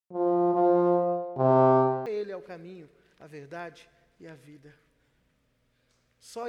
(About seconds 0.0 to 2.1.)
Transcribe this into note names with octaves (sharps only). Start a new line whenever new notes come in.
F3
F3
C3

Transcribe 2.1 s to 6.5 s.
Ele é o caminho, a verdade e a vida. Só